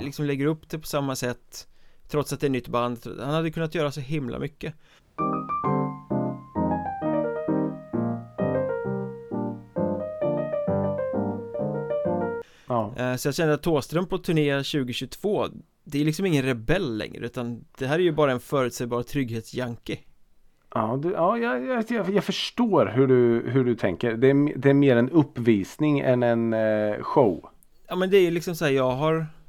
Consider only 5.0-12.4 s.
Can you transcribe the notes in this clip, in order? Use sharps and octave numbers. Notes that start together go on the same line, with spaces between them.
D#3 G3 C4 D6
D#6
D6
D3 G3 C4 C6
C3 F3 G#3 D4
F2 D#3 G#3 C4 D#4 A#5
G#5
G5
D#3 A#3 D#4 D#5
D5
A#4
D#5
D#3 G3 C4 D#4
A#2 F3 G#3
G2 D3 G3 C4 D#5
C5
A#4
C3 G3 C4
A#2 G3 D4
G2 F3 G#3 D4 C5
D#5
D3 F3 A#3 D4 D5
D#5
D5
G2 D3 G3 D4 D5
D5
C5
G#2 G3 A#3 D4 A#4
A#4
D5
D3 G#3 D#4 C5
A#4
D5
G2 F3 A#3 D4 C5
A#4